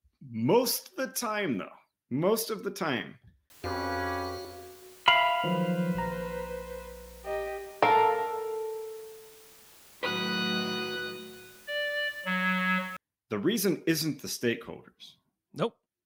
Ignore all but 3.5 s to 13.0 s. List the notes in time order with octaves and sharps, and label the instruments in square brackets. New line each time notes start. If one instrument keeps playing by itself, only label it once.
[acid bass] F2 [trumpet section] C#4 G4 B4 [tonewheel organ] F#4 F5
[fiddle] E5 [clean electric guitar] F5 B5
[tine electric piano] D#3 F3 F#3 [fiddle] B4 C5
[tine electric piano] A#1 A#5
[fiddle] G4 D#5
[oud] A4 F5 [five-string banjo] A#4
[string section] A2 D#3 F#3 [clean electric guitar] F#4 B4 [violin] D#6 F#6
[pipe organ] D5
F#3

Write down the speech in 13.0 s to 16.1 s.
the reason isn't the stakeholders. Nope.